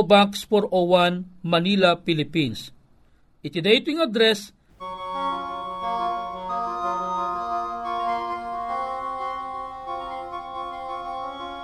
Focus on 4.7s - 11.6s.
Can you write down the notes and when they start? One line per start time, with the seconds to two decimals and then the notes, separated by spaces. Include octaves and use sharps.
4.80 F#3 C#6
4.97 F#3 C#6
5.14 C#4
5.31 F4
5.49 F#3
5.65 F#3
5.81 A#3
5.99 F4
6.15 F#3
6.32 F#3
6.49 A#3 D#6
6.66 F4
6.83 F#3
7.00 F#3
7.17 F4
7.33 A#3
7.51 F4
7.67 A#3
7.84 F4 C#6
7.99 A#3 A#5
8.07 C6
8.18 F4
8.30 C6
8.35 A#3
8.52 F#4
8.68 C4
8.86 F#4
9.03 C4
9.19 F#4
9.36 C4
9.53 F#4
9.70 C4
9.87 F4 C#6
10.00 C4 A#5
10.09 C6
10.20 F4
10.32 C#6
10.37 C4
10.54 F4 C#6
10.71 C4 C6
10.88 F4 C#6
11.04 C4 C#6
11.22 C#4
11.39 F4